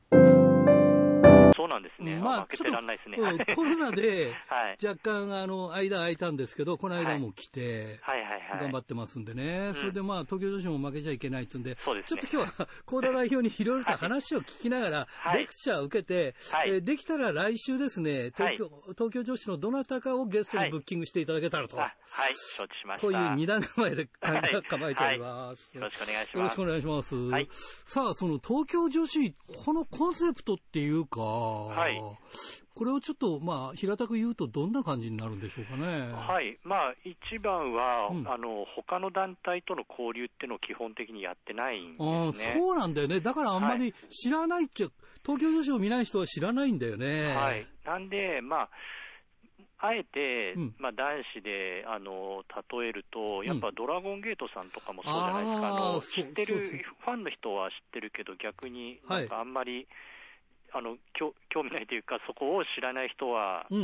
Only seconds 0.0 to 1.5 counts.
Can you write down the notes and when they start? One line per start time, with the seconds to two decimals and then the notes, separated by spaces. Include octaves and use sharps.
0.12 G2 D3 F3 C4 C5
0.67 D5
1.23 E2 C3 G3 B3 D4 D5